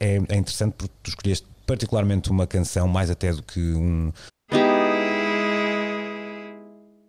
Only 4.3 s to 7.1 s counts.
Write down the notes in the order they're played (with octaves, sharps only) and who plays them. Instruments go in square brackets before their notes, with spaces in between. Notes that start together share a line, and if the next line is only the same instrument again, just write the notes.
[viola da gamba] G#3 E4 G#4 [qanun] B3 D#4 G4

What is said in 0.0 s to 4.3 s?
é interessante porque tu escolheste particularmente uma canção, mais até do que um,